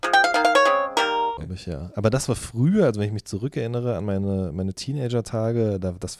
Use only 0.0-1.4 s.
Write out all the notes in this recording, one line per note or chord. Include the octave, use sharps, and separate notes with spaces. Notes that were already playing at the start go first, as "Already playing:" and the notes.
F3 G#3
G5
F5
D#3 A#3 F5
F5
C#5
C#3 G#3 C4
D#3 G3 A#3 A#4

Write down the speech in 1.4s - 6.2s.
glaube ich, ja. Aber das war früher, also wenn ich mich zurückerinnere an meine, meine Teenager-Tage, da, das